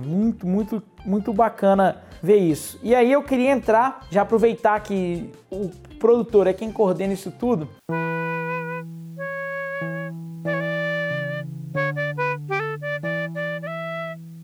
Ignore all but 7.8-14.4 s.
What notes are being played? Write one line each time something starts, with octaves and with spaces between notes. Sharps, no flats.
E3 B4
C#5
E3
E3 D5
C#5
D5
C#3
D3 C#5
D5
B4
G4
A4
D5
E3 D5
D5
D5
E5